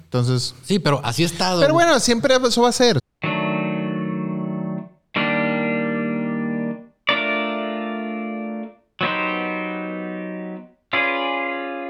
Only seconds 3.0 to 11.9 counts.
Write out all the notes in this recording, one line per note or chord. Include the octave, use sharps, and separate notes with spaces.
D#3 F#3 A3 D4
D#3 G3 A#3 D4 G4
A3 D4 F4 A#4 D5
F#3 B3 D#4 G4 C5
C#4 F4 G#4 B4 D5